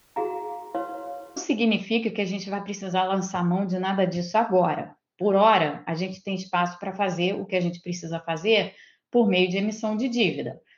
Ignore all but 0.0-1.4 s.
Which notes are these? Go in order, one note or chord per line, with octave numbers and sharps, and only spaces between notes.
F#4 G#4 F5 A#5
B4 C#5 F5 C6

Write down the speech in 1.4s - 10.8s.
significa que a gente vai precisar lançar mão de nada disso agora. Por hora, a gente tem espaço para fazer o que a gente precisa fazer por meio de emissão de dívida.